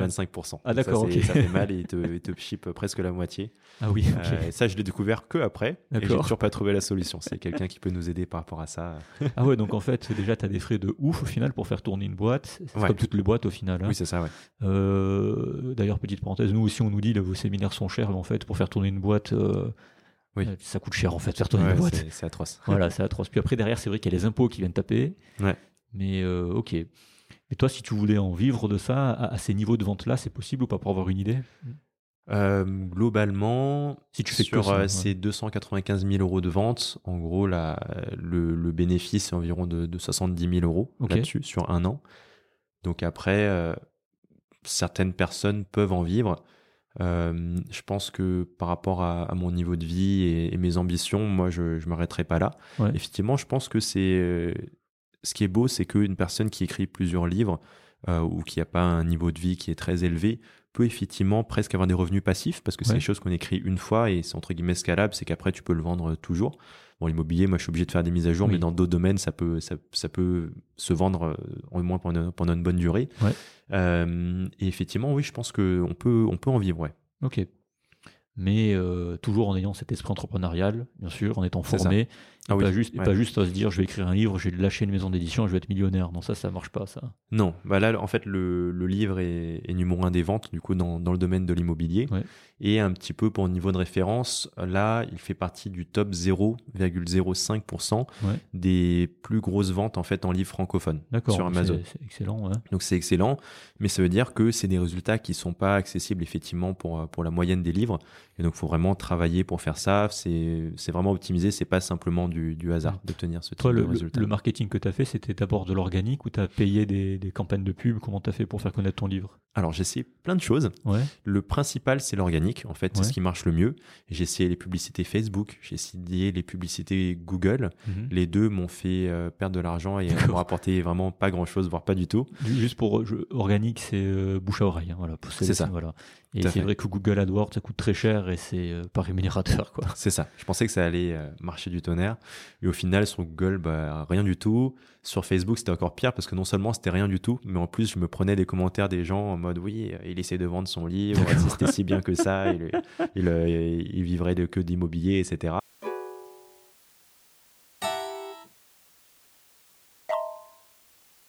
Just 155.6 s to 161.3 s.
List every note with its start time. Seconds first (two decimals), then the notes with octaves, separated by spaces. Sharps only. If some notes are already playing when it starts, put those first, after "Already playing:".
155.82 F#4 G#4 B4 D5
157.82 E4 G4 F#5 A5 A#5
160.09 D#5 E5 A5 A#5 C6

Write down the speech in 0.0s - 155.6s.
les 25%. Ah, d'accord, ok. Ça fait mal et ils te, ils te chip presque la moitié. Ah oui, ok. Euh, et ça, je l'ai découvert que après. Et j'ai toujours pas trouvé la solution. C'est quelqu'un qui peut nous aider par rapport à ça. Ah ouais, donc en fait, déjà, tu as des frais de ouf au final pour faire tourner une boîte. C'est Ouais. comme toutes les boîtes au final. hein. Oui, c'est ça, ouais. Euh, D'ailleurs, petite parenthèse, nous aussi, on nous dit là, vos séminaires sont chers, mais en fait, pour faire tourner une boîte, euh, Oui. ça coûte cher en fait, faire tourner Ouais, une boîte. c'est c'est atroce. Voilà, c'est atroce. Puis après, derrière, c'est vrai qu'il y a les impôts qui viennent taper. Ouais. Mais euh, ok. Et toi, si tu voulais en vivre de ça, à, à ces niveaux de vente-là, c'est possible ou pas pour avoir une idée? Euh, globalement, Si tu fais sur ça, euh, ouais. ces 295 000 euros de vente, en gros, le, le bénéfice est environ de, de 70 000 euros là-dessus sur un an. Donc après, euh, certaines personnes peuvent en vivre. Euh, je pense que par rapport à, à mon niveau de vie et, et mes ambitions, moi, je je m'arrêterai pas là. Ouais. Effectivement, je pense que c'est ce qui est beau, c'est qu'une personne qui écrit plusieurs livres euh, ou qui a pas un niveau de vie qui est très élevé peut effectivement presque avoir des revenus passifs parce que c'est Ouais. des choses qu'on écrit une fois et c'est entre guillemets scalable, c'est qu'après tu peux le vendre toujours. Bon, l'immobilier, moi je suis obligé de faire des mises à jour, Oui. mais dans d'autres domaines, ça peut ça, ça peut se vendre euh, au moins pendant, pendant une bonne durée. Ouais. Euh, et effectivement, oui, je pense que on peut on peut en vivre, ouais. Ok. Mais euh, toujours en ayant cet esprit entrepreneurial, bien sûr, en étant formé, Ah oui, pas juste, ouais. pas juste à se dire je vais écrire un livre, je vais lâcher une maison d'édition, je vais être millionnaire. Non, ça, ça marche pas, ça. Non, bah là, en fait, le, le livre est, est numéro un des ventes, du coup, dans, dans le domaine de l'immobilier. Ouais. Et un petit peu pour niveau de référence, là, il fait partie du top 0,05% Ouais. des plus grosses ventes, en fait, en livres francophones sur Amazon. C'est excellent, ouais. Donc c'est excellent, mais ça veut dire que c'est des résultats qui sont pas accessibles effectivement pour pour la moyenne des livres. Et donc faut vraiment travailler pour faire ça. C'est c'est vraiment optimisé. C'est pas simplement du, du hasard d'obtenir ce type Toi, de le, résultat. le marketing que tu as fait, c'était d'abord de l'organique ou tu as payé des, des campagnes de pub? Comment tu as fait pour faire connaître ton livre? Alors j'ai essayé plein de choses. Ouais. Le principal c'est l'organique. En fait, c'est Ouais. ce qui marche le mieux. J'ai essayé les publicités Facebook. J'ai essayé les publicités Google. Mhm. Les deux m'ont fait euh, perdre de l'argent et m'ont rapporté vraiment pas grand chose, voire pas du tout. Juste pour je- organique, c'est euh, bouche à oreille. hein, voilà, C'est ça. Voilà. Et c'est vrai que Google AdWords, ça coûte très cher et c'est euh, pas rémunérateur, quoi. C'est ça. Je pensais que ça allait euh, marcher du tonnerre. Et au final, sur Google, bah, rien du tout. Sur Facebook, c'était encore pire parce que non seulement c'était rien du tout, mais en plus, je me prenais des commentaires des gens en mode, oui, il essaie de vendre son livre, c'était si bien que ça, il, il, il vivrait de que d'immobilier, etc.